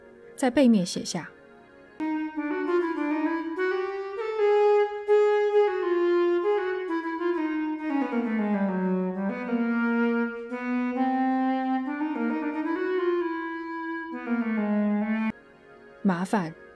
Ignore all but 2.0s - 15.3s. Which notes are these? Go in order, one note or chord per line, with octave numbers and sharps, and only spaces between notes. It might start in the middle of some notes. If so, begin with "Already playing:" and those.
Already playing: D#4
D4
F#4
F4
E4
D4
D#4
E4
F#4
G4
A#4
A4
G#4
G#4
G#4
F#4
F4
G#4
F#4
E4
E4
F4
E4
D#4
D#4
C#4
B3
A#3
A3
G#3
G3
F#3
G3
B3
B3
A#3
B3
C4
D4
D#4
A#3
D#4
D4
D#4
E4
F#4
F4
E4
B3
A#3
A3
G#3
A3